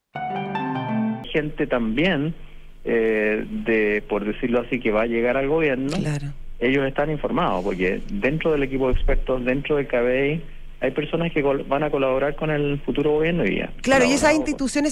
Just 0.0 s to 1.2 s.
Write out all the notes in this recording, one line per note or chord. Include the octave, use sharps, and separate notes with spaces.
D2 F#5
G3
G5
D2
C4 A5
B2 G5
A3